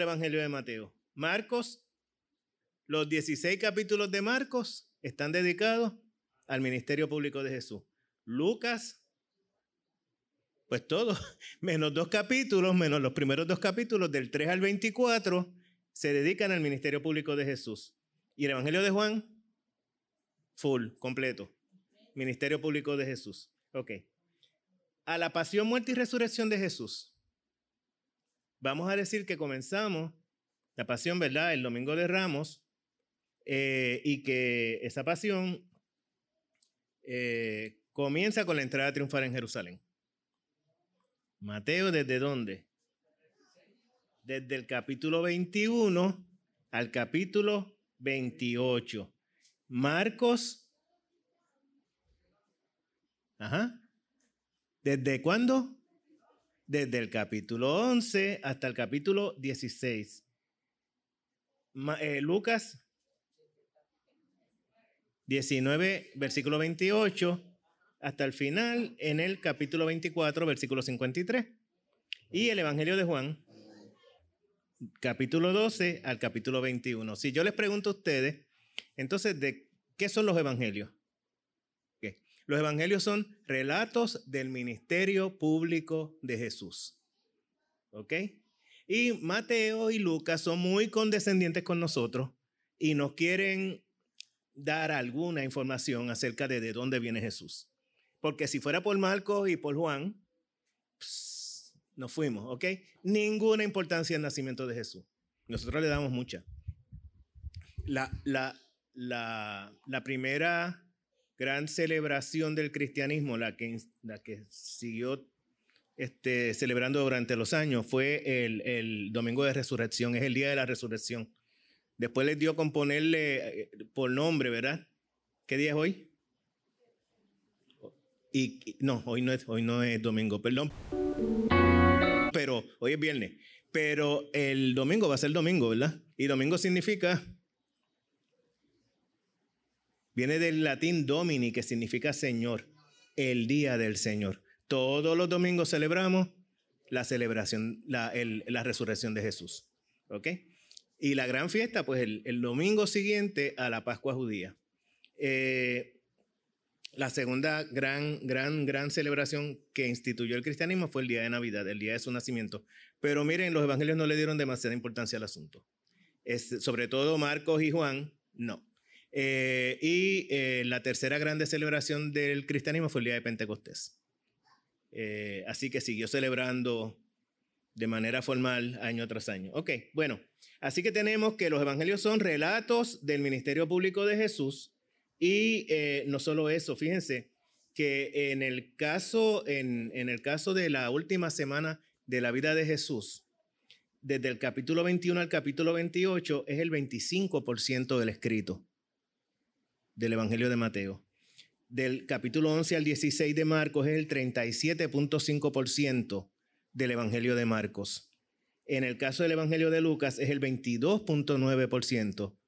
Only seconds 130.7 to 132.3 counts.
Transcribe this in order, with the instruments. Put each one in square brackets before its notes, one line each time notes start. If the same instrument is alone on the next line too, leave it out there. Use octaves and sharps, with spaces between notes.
[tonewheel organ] D4 F#4
A3 A#3
[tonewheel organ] F2 F4 C#5 [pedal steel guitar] B3 C#4 F#4
[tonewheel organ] D4 [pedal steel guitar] D5 F#5 E6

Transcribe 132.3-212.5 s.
pero hoy es viernes. Pero el domingo va a ser domingo, ¿verdad? Y domingo significa, viene del latín domini, que significa Señor, el día del Señor. Todos los domingos celebramos la celebración, la, la resurrección de Jesús. ¿Ok? Y la gran fiesta, pues el, domingo siguiente a la Pascua judía. Eh, la segunda gran, gran, gran celebración que instituyó el cristianismo fue el día de Navidad, el día de su nacimiento. Pero miren, los evangelios no le dieron demasiada importancia al asunto. sobre todo Marcos y Juan, no. Eh, y eh, la tercera grande celebración del cristianismo fue el día de Pentecostés. así que siguió celebrando de manera formal año tras año. Ok, bueno, así que tenemos que los evangelios son relatos del ministerio público de Jesús y eh, no solo eso, fíjense que en el, caso, en, en el caso de la última semana de la vida de Jesús, desde el capítulo 21 al capítulo 28 es el 25% del escrito del Evangelio de Mateo. Del capítulo 11 al 16 de Marcos es el 37.5% del Evangelio de Marcos. En el caso del Evangelio de Lucas es el 22.9%